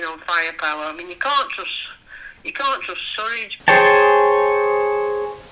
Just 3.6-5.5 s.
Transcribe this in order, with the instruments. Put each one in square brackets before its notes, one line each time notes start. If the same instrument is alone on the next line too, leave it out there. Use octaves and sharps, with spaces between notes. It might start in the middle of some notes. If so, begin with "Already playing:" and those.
[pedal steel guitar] G#4 C5 C#5 G5 A5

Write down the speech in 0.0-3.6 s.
on firepower. I mean, you can't trust you can't trust Surridge